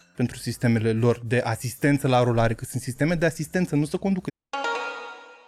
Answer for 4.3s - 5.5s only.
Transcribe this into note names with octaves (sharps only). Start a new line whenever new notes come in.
C#4
A#4
B3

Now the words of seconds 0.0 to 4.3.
pentru sistemele lor de asistență la rulare, că sunt sisteme de asistență, nu să conducă